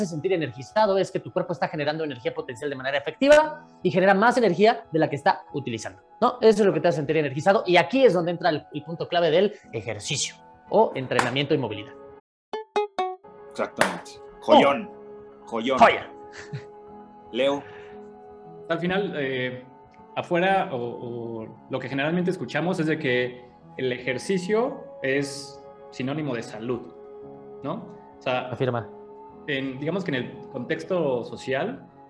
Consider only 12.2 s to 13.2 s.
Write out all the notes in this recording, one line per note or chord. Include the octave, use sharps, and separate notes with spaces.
A4
G#4
F#4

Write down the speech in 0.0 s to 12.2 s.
sentir energizado es que tu cuerpo está generando energía potencial de manera efectiva y genera más energía de la que está utilizando, ¿no? Eso es lo que te hace sentir energizado y aquí es donde entra el, punto clave del ejercicio o entrenamiento y movilidad.